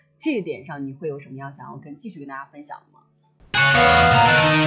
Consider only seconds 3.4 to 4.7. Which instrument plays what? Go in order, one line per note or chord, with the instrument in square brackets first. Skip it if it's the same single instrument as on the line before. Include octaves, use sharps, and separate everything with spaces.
[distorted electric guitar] G#4 C#5 [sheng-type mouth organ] F#6
[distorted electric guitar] E2 C#5 [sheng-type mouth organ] B3 F5 D#6
[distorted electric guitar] A#2 A#5
[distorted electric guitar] D#3 [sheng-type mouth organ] A5 E6 F#6
[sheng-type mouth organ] D#4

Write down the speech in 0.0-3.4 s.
这一点上你会有什么样想要跟继续跟大家分享的吗？